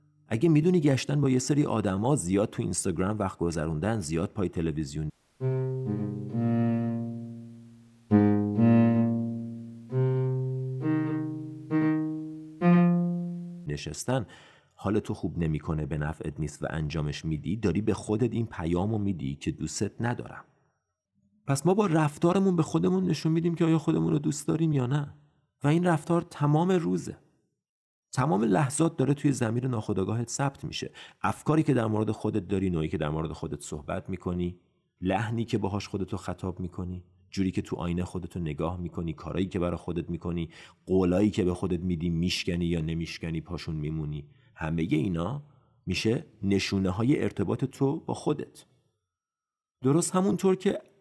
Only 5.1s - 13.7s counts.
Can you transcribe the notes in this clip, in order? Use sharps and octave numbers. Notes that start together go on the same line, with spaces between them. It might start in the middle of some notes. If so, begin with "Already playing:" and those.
C3
G#2
A#2
G#2
A#2
C3
D#3
D#3
F3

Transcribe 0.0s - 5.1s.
اگه می‌دونی گشتن با یه سری آدما زیاد تو اینستاگرام وقت گذروندن زیاد پای تلویزیون